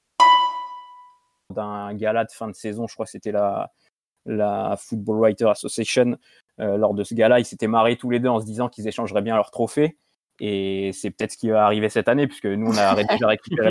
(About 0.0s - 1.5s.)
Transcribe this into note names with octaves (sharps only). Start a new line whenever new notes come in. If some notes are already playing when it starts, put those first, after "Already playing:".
B5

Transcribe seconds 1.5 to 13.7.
d'un gala de fin de saison, je crois que c'était la, la Football Writer Association, euh, lors de ce gala, ils s'étaient marrés tous les deux en se disant qu'ils échangeraient bien leur trophée. Et c'est peut-être ce qui va arriver cette année, puisque nous, on a déjà récupéré